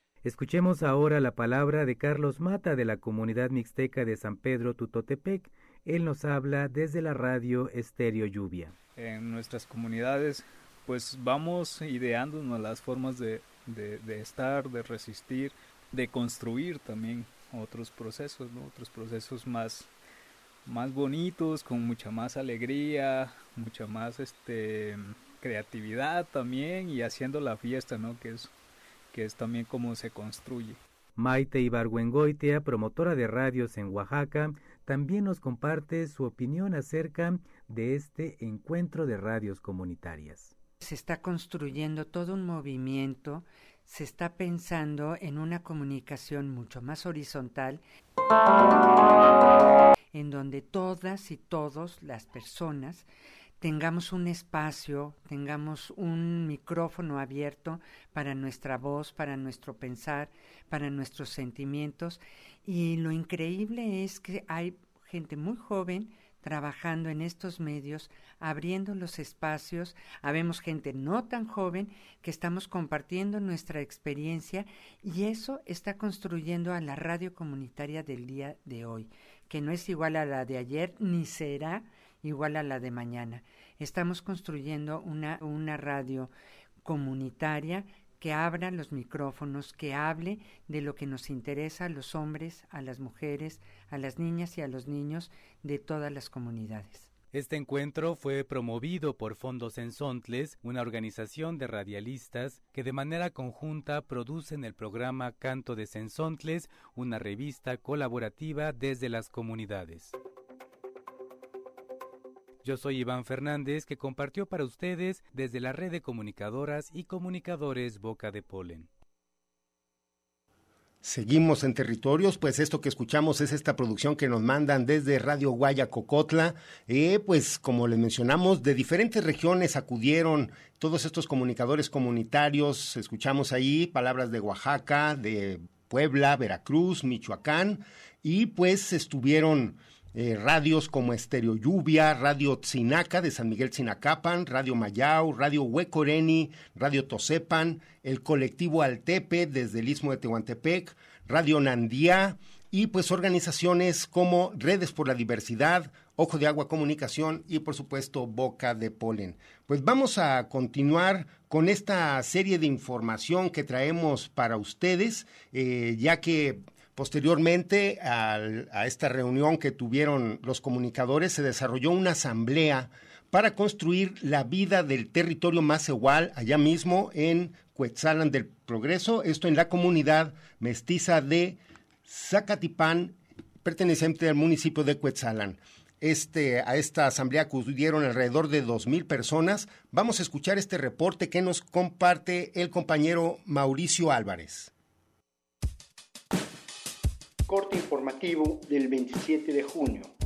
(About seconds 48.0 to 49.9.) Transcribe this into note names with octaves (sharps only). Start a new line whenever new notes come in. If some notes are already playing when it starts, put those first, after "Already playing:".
C5
A3
G3
B2
D4
F#4
G#3
D#5
C#4
B3
C#3
F4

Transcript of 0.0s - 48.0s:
Escuchemos ahora la palabra de Carlos Mata de la comunidad mixteca de San Pedro Tutotepec, él nos habla desde la radio Estéreo Lluvia. En nuestras comunidades pues vamos ideándonos las formas de, estar, de resistir, de construir también otros procesos, ¿no? otros procesos más, más bonitos, con mucha más alegría, mucha más este, creatividad también y haciendo la fiesta, ¿no? que, es, que es también como se construye. Maite Ibargüengoitia, promotora de radios en Oaxaca, también nos comparte su opinión acerca de este encuentro de radios comunitarias. Se está construyendo todo un movimiento, se está pensando en una comunicación mucho más horizontal